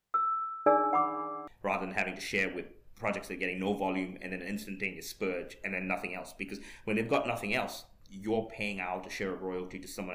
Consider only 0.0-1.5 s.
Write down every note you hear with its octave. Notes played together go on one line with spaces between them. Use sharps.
E6
D4 D#4 G#4 D5 G#5 E6
F#5 B5 D6